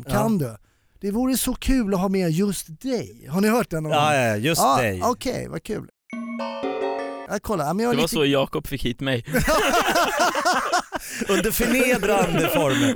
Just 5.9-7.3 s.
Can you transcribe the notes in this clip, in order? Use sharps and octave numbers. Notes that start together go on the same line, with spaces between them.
A#3 C#7
C#5 E5 A5 A#5 C6 D6
C#4 G4 A4 C5 F#5
G4 C#5 F5 G5 A#5
A#4 D6 A6 B6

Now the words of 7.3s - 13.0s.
Ja, kolla, ja, men jag Det var lite... så Jakob fick hit mig. Under förnedrande former.